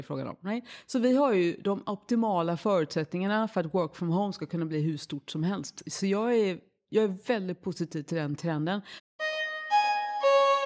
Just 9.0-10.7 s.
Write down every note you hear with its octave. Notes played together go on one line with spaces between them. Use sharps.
D#5
G#5
C#5